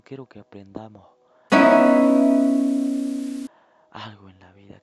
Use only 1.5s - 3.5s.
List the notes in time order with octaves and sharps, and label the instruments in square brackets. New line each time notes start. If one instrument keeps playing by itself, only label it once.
[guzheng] B3 C#4 D#4 E4